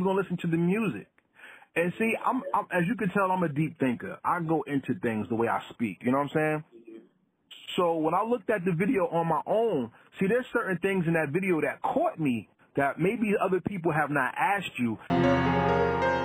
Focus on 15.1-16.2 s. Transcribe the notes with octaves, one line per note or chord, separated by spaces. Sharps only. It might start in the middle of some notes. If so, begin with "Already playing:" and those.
Already playing: E2 C3 F3 F5
C#5
G#4
A#4
C5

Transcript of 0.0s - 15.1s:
gonna listen to the music. And see, I'm, I'm as you can tell, I'm a deep thinker. I go into things the way I speak. You know what I'm saying? Mm-hmm. So when I looked at the video on my own, see, there's certain things in that video that caught me that maybe other people have not asked you.